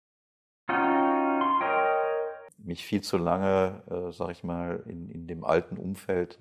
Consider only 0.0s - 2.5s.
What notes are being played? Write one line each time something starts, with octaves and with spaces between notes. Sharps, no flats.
C#4 D#4 F4 F#4 G5
C6
A#4 C#5 D#5 G5